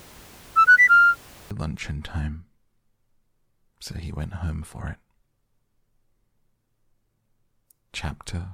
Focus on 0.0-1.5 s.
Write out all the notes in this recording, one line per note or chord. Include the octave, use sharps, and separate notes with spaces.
E6
F#6
B6
F6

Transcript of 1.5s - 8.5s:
luncheon time. So he went home for it. Chapter